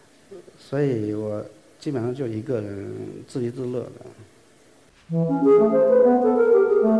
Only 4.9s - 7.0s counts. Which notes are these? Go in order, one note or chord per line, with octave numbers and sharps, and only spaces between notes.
E3
C#4
G#4
A3
C5
B4
B3
A4
A#4
G4
G#4
A3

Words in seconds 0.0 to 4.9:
所以我基本上就一个人自娱自乐的。